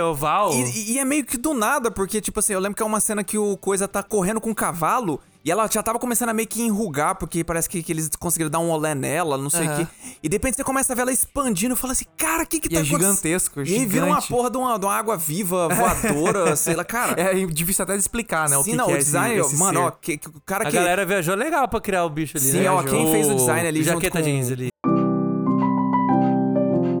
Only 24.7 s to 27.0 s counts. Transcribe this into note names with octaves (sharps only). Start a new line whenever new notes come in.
C3 E3 G3 D6
C3 G3 C6
B5
B5
B5
C3 E3 G3 G5
D5
C3 F3